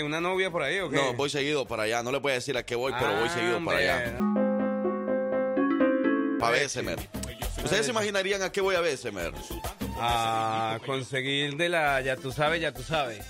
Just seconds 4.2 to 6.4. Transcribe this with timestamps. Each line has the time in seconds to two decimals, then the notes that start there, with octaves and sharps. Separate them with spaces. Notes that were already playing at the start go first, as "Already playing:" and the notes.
Already playing: G#3 F#4
4.36 C4
4.59 C4
4.84 F#4
5.08 C4
5.32 C4
5.57 C#4 F#4
5.70 E4
5.80 C4 D#4 C5
6.04 A3 C#4 E4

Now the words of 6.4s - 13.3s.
Para BSMR. ¿Ustedes se imaginarían a qué voy a BSMR? A conseguir de la ya tú sabes, ya tú sabes.